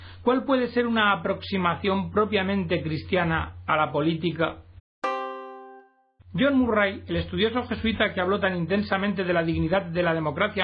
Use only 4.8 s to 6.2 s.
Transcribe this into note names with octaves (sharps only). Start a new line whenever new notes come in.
C4 G4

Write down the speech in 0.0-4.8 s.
¿Cuál puede ser una aproximación propiamente cristiana a la política?